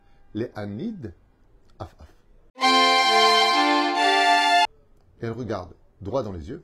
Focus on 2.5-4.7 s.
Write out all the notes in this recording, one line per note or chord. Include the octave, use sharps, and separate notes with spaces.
C4 F4 A4 G5 C6
A3 F4 A4
D4 F4 A4
D4 G4 F5 A5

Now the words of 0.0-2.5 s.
le anid af